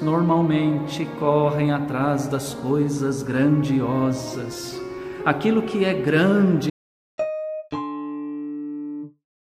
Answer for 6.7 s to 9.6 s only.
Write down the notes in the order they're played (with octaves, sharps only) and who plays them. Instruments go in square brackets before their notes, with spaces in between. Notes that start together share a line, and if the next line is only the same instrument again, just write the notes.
[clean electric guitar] D#5
D3 G#5 C6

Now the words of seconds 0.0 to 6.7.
normalmente correm atrás das coisas grandiosas. Aquilo que é grande,